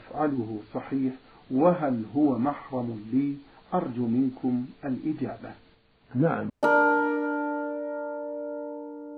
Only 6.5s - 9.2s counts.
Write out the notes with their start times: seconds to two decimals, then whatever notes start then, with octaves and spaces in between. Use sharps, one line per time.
6.63 D4 A#4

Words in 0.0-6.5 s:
أفعله صحيح؟ وهل هو محرم لي؟ أرجو منكم الإجابة. نعم